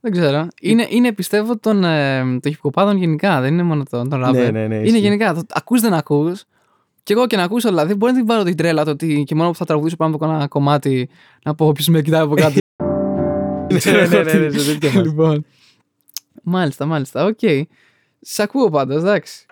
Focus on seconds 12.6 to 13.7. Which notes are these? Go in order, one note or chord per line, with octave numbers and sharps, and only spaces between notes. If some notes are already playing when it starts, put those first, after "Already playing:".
F2 D3 G3
F2 D3 G3